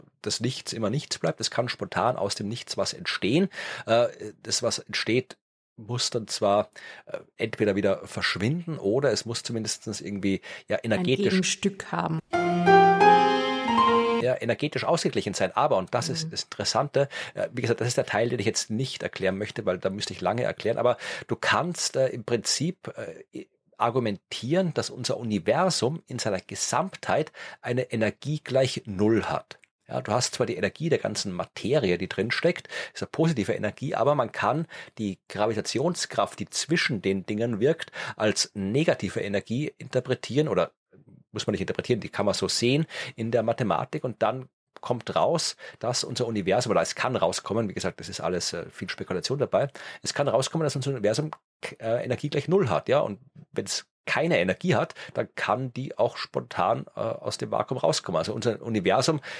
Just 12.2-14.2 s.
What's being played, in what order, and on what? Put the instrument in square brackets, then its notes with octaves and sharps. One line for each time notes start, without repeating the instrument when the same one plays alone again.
[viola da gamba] F3 [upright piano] F4 F5
[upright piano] G4 G5
[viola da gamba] C4 [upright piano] G#4 G#5
[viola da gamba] A#3 [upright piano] A#5
[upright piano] C6
A#4 A#5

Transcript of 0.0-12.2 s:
das Nichts immer nichts bleibt. Es kann spontan aus dem Nichts was entstehen. Äh, das, was entsteht, muss dann zwar äh, entweder wieder verschwinden oder es muss zumindest irgendwie ja energetisch ein Stück haben.